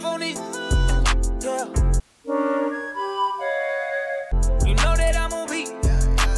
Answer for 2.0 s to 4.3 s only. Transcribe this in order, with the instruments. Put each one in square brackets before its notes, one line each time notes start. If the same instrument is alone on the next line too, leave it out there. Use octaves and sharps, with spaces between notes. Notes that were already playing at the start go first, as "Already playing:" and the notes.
[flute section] C#4 D4 A#4
G#6
G4 B5
C#5 D#5 F5 F#5